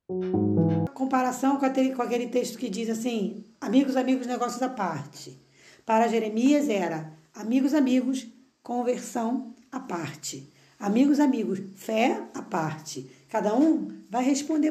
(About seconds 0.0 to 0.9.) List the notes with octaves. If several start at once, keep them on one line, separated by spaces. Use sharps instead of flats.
F#3
G#2
E3